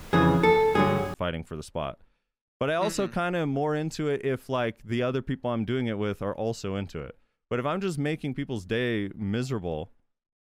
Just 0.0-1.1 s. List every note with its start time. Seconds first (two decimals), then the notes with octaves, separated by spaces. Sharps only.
0.13 F2 C#3 E3 G#4
0.43 A4
0.74 G2 D3 F#3 G#4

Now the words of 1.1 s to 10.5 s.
fighting for the spot. But I also Mhm. kind of more into it if like the other people I'm doing it with are also into it. But if I'm just making people's day miserable,